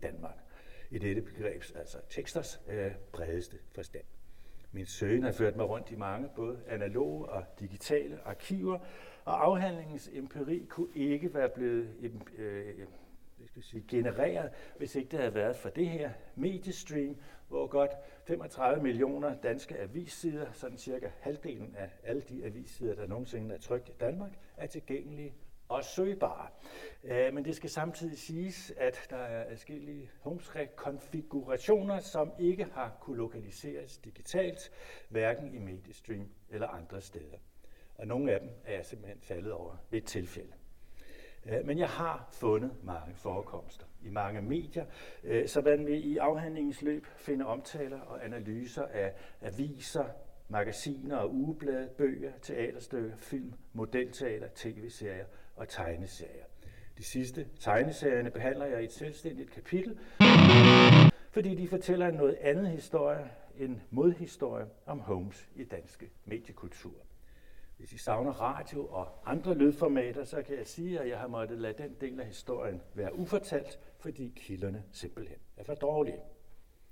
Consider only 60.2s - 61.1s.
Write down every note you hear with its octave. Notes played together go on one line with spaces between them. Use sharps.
G#3 B3
G2 E3
A#2 F#4
F#3 B3
B2 D#3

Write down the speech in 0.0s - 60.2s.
Danmark. I dette begrebs, altså teksters øh, bredeste forstand. Min søgen har ført mig rundt i mange, både analoge og digitale arkiver, og afhandlingens empiri kunne ikke være blevet øh, jeg skal sige, genereret, hvis ikke det havde været for det her mediestream, hvor godt 35 millioner danske avissider, sådan cirka halvdelen af alle de avissider, der nogensinde er trykt i Danmark, er tilgængelige og søgbare. Øh, men det skal samtidig siges, at der er forskellige Holmes-konfigurationer, som ikke har kunne lokaliseres digitalt, hverken i Mediestream eller andre steder. Og nogle af dem er jeg simpelthen faldet over ved et tilfælde. Men jeg har fundet mange forekomster i mange medier, øh, så man vil i afhandlingens løb finde omtaler og analyser af aviser, magasiner og ugeblade, bøger, teaterstykker, film, modelteater, tv-serier og tegneserier. De sidste tegneserierne behandler jeg i et selvstændigt kapitel,